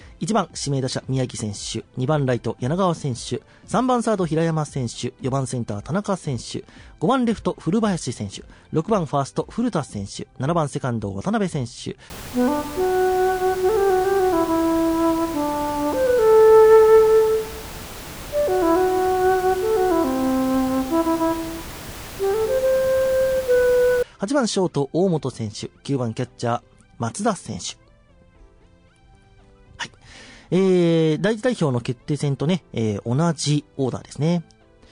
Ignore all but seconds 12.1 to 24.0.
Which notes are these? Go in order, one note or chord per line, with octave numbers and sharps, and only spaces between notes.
B3
D4
F#4
F#4
A4
G4
F#4
G4
F#4
E4
E4
D4
C5
B4
A4
D5
F#4
E4
F#4
A4
F#4
E4
C4
E4
E4
E4
G4
A4
C5
C5
B4